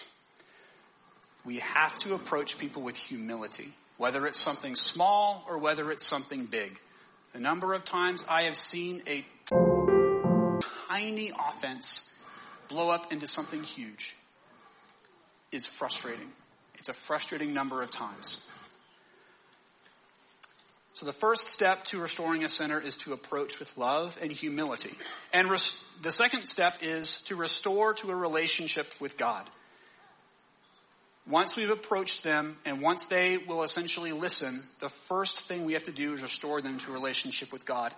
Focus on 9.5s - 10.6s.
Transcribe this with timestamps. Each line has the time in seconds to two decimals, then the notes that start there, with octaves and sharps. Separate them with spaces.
9.51 D2 C#3 F3 C5
9.88 G4
10.24 A2 F3